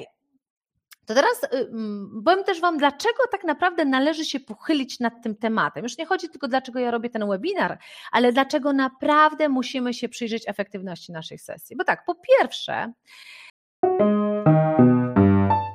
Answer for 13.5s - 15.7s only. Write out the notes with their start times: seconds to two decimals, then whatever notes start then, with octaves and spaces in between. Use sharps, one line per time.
13.83 F#4
13.99 G#3
14.46 D#3
14.79 B2
15.16 G2
15.50 A5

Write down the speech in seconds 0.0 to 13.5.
Okay. To teraz y, powiem też Wam, dlaczego tak naprawdę należy się pochylić nad tym tematem. Już nie chodzi tylko, dlaczego ja robię ten webinar, ale dlaczego naprawdę musimy się przyjrzeć efektywności naszych sesji. Bo tak, po pierwsze,